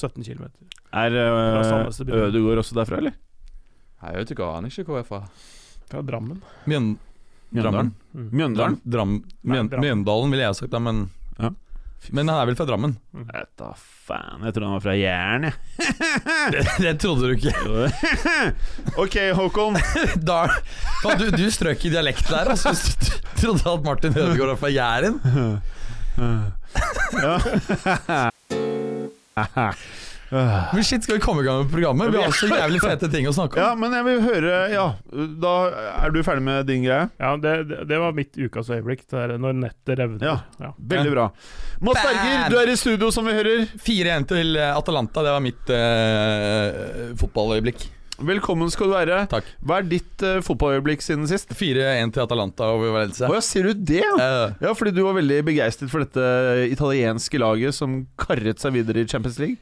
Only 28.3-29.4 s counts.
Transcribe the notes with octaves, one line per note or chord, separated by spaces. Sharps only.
C#3 A3 A#3 C4 F#4